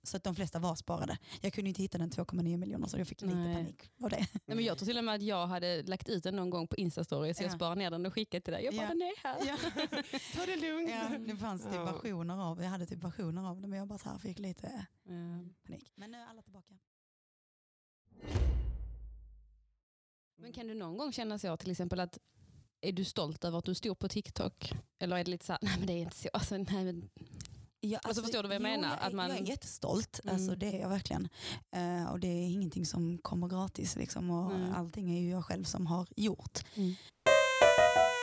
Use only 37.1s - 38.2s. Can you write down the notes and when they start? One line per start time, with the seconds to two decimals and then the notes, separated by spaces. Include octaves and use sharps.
37.26 C5 C#5 D#5
37.61 B4 D5 E5
37.78 D#5 F5
37.96 E5 F#5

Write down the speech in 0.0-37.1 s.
Så att de flesta var sparade. Jag kunde inte hitta den 2,9 miljoner så jag fick lite Nej. panik av det. Nej, men jag tror till och med att jag hade lagt ut den någon gång på Instastory så jag Ja. sparade ner den och skickade till dig. Jag bara, Ja. den är här. Ja. Ta det lugnt. Ja, det fanns typ Ja. versioner av, jag hade typ versioner av det men jag bara så här fick lite panik. Men nu är alla tillbaka. Men kan du någon gång känna så till exempel att är du stolt över att du stod på TikTok? Eller är det lite så här, nej men det är inte så. Alltså, nej, men, Ja, Alltså, förstår du vad jag menar? Jag, Att man- jag är jättestolt, Mm. alltså, det är jag verkligen. Eh, och det är ingenting som kommer gratis. Liksom, och Nej. Allting är ju jag själv som har gjort. Mm.